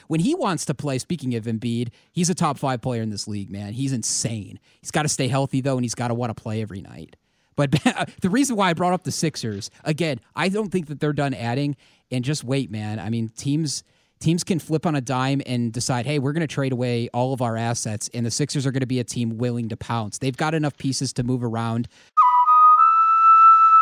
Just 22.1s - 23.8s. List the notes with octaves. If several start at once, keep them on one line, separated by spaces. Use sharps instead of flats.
D#6
B5
D#6
E6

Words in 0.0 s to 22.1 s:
When he wants to play, speaking of Embiid, he's a top five player in this league, man. He's insane. He's got to stay healthy, though, and he's got to want to play every night. But the reason why I brought up the Sixers, again, I don't think that they're done adding. And just wait, man. I mean, teams teams can flip on a dime and decide, hey, we're going to trade away all of our assets, and the Sixers are going to be a team willing to pounce. They've got enough pieces to move around.